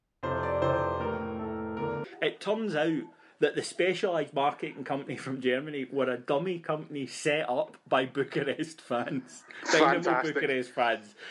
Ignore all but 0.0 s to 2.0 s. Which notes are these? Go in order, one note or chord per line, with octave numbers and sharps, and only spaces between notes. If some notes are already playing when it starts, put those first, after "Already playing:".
F2 C3 E3 C5
D5
F2 C3 E3 C5
A2 E3 A#4
A2 E3 A4
E2 D3 A#4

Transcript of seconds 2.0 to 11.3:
It turns out that the specialised marketing company from Germany were a dummy company set up by Bucharest fans, Dinamo Bucharest fans.